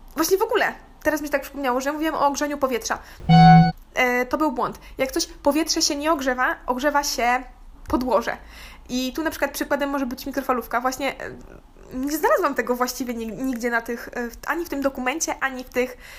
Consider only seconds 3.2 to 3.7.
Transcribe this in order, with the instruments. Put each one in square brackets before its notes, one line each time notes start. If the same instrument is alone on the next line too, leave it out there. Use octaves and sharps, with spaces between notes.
[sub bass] E3 [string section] F#5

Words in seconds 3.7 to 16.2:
E, to był błąd. Jak coś, powietrze się nie ogrzewa, ogrzewa się podłoże. I tu na przykład przykładem może być mikrofalówka. Właśnie nie znalazłam tego właściwie nigdzie na tych, e, ani w tym dokumencie, ani w tych